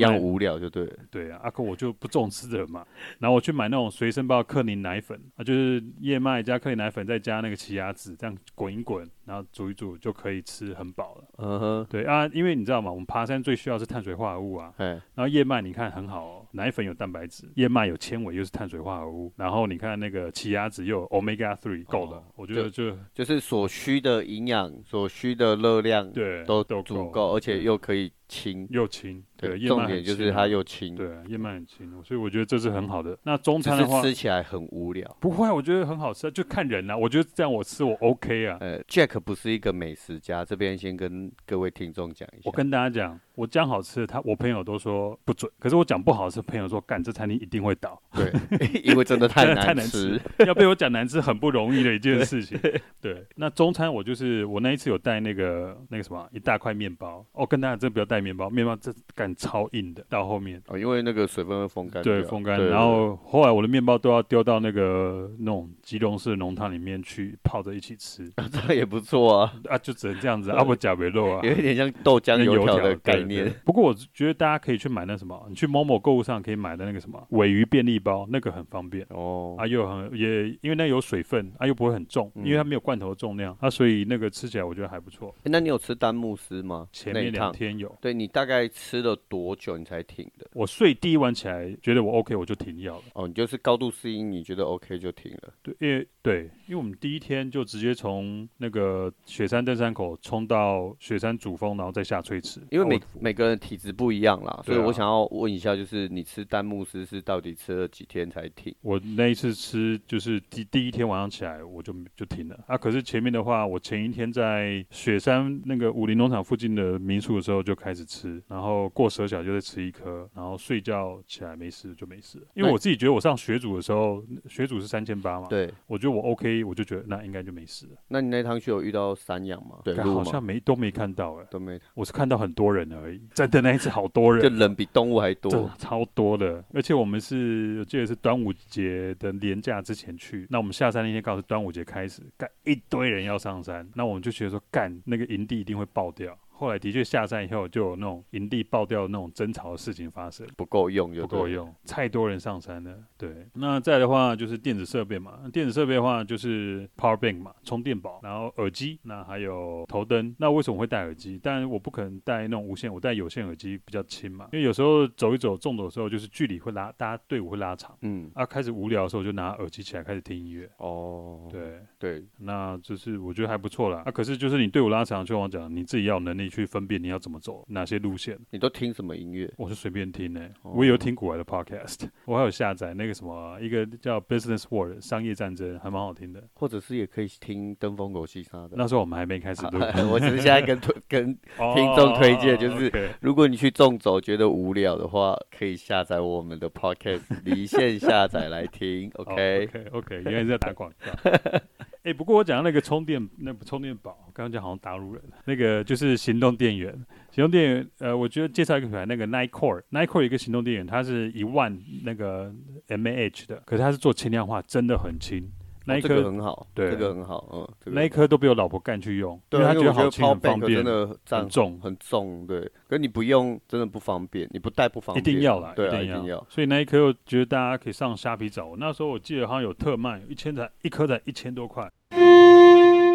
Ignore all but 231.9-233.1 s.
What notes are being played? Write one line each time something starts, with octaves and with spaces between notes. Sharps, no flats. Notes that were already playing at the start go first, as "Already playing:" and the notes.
F4